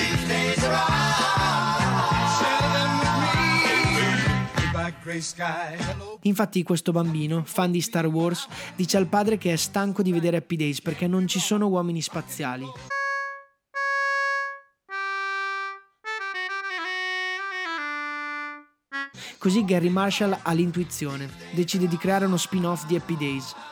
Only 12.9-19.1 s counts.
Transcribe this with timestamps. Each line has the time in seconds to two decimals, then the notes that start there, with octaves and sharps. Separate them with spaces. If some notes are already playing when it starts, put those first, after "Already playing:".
Already playing: C#5
13.75 C#5
14.91 G4
16.06 A4
16.19 G4
16.34 F#4
16.48 G4
16.62 G4
16.70 F#4
16.78 E4
16.85 F#4
17.39 G4
17.52 F#4
17.65 E4
17.78 D4
18.93 C#4